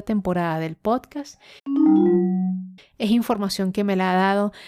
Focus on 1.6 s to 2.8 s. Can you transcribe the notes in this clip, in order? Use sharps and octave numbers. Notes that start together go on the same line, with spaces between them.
C#4
D#4
G3
F4
F#3